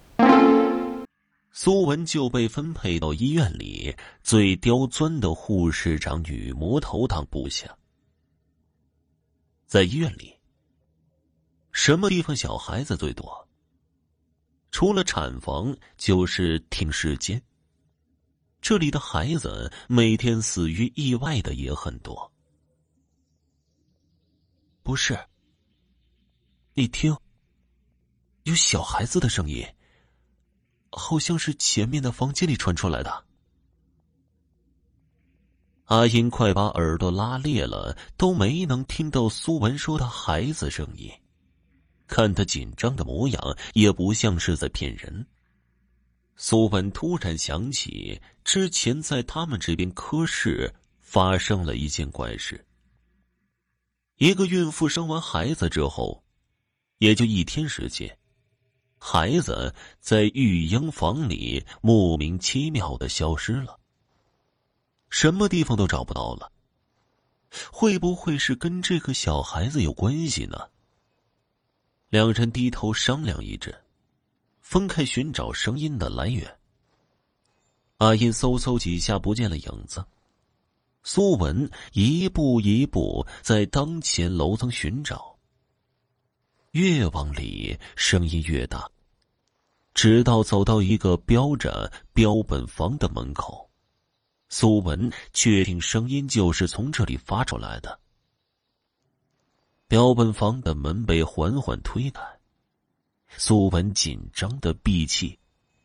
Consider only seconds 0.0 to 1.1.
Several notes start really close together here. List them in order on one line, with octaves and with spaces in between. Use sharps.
A#3 C4 C#4 F4 A4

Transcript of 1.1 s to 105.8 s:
苏文就被分配到医院里最刁钻的护士长女魔头当部下。在医院里，什么地方小孩子最多？除了产房，就是停尸间。这里的孩子每天死于意外的也很多。不是，你听，有小孩子的声音，好像是前面的房间里传出来的。阿英快把耳朵拉裂了，都没能听到苏文说的孩子声音。看他紧张的模样，也不像是在骗人。苏文突然想起之前在他们这边科室发生了一件怪事：一个孕妇生完孩子之后，也就一天时间，孩子在育婴房里莫名其妙的消失了。什么地方都找不到了，会不会是跟这个小孩子有关系呢？两人低头商量一阵，分开寻找声音的来源。阿英嗖嗖几下不见了影子，苏文一步一步在当前楼层寻找，越往里声音越大，直到走到一个标着标本房的门口。苏文确定声音就是从这里发出来的。标本房的门被缓缓推开，苏文紧张的闭气。